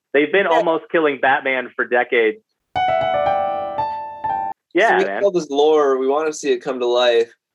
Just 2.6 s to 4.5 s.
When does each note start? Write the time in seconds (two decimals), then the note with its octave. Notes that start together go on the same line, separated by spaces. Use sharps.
2.76 F#5
2.88 E5
3.01 F#5
3.14 D5
3.26 G5
3.78 A5
4.24 A5
4.29 G5